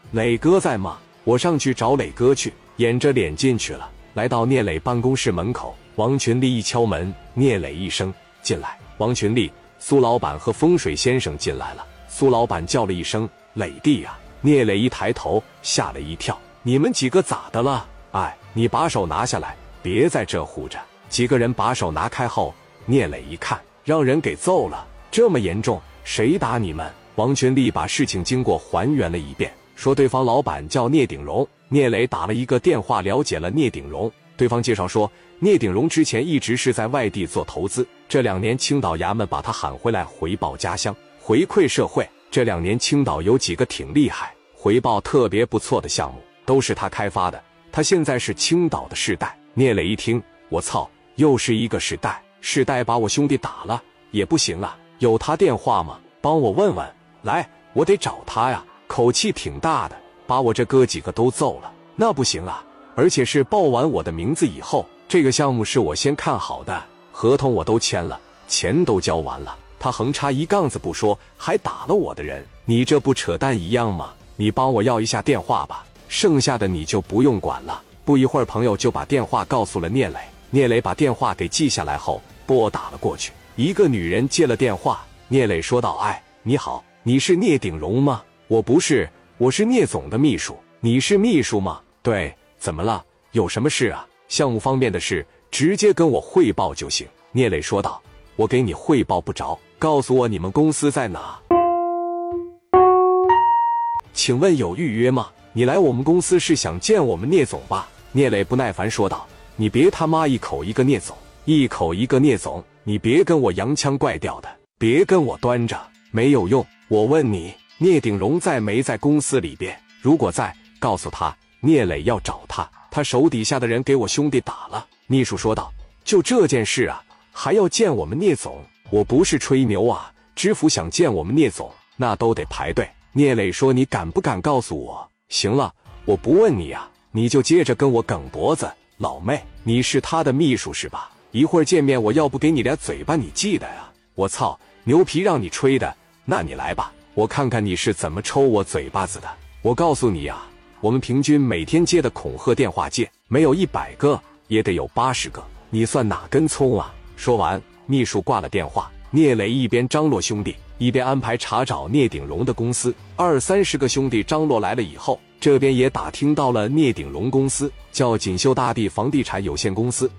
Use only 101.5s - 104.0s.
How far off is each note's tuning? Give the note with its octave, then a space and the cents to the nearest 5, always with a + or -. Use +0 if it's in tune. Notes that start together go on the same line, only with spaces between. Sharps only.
F4 -10
F#4 -5
A#5 +10